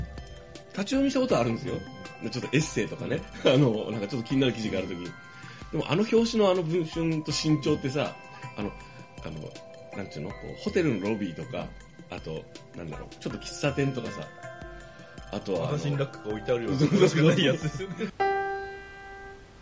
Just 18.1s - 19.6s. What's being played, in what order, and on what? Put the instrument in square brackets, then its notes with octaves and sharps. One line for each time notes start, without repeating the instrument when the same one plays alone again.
[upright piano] G4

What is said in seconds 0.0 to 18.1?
立ち読みしたことはあるんですよ。ちょっとエッセイとかね、あの、なんかちょっと気になる記事があるときに。でもあの表紙のあの文春と身長ってさ、あの、あの、なんていうの？こうホテルのロビーとか、あと、なんだろう、ちょっと喫茶店とかさ、あとはラックが置いてあるようないやつですよね